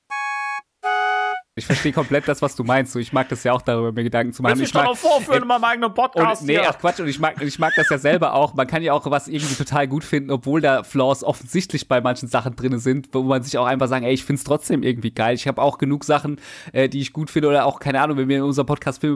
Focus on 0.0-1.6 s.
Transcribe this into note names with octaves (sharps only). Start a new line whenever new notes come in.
G#5 C#6
G#4 F#5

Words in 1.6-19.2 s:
Ich verstehe komplett das, was du meinst. So, ich mag das ja auch darüber, mir Gedanken zu machen. Willst mich Ich mag, darauf vorführen in meinem eigenen Podcast Und, nee, hier? ach Quatsch, und ich mag, ich mag das ja selber auch. Man kann ja auch was irgendwie total gut finden, obwohl da Flaws offensichtlich bei manchen Sachen drin sind, wo man sich auch einfach sagen, ey, ich find's trotzdem irgendwie geil. Ich habe auch genug Sachen, äh, die ich gut finde oder auch, keine Ahnung, wenn wir in unserem Podcast Filme